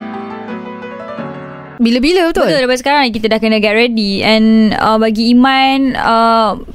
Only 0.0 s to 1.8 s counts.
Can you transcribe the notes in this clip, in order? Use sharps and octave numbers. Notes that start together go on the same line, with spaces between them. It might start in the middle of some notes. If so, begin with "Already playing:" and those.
Already playing: A1 A2 G3 B3 E4 G4
G4
A4
A2 F#3 B3 B4
B4
B4
C#5
E5
D5
F#1 E2 D3 F#3 C#4 C#5
C#5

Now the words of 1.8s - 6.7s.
bila-bila betul? Betul daripada sekarang Kita dah kena get ready And uh, bagi Iman uh,